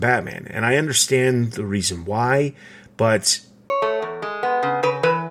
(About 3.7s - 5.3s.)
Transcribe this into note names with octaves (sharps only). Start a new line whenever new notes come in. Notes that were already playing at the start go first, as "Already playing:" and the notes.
Already playing: C#5
A3
E2
G#3
B3
C#3
C#3 B4
E3 B4